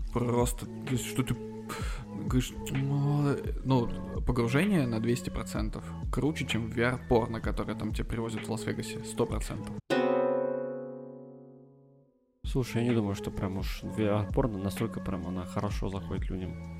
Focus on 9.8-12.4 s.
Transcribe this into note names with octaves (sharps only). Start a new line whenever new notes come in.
C#3 B3 C4 F#4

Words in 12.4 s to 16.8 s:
Слушай, я не думаю, что прям уж VR-порно настолько прям она хорошо заходит людям.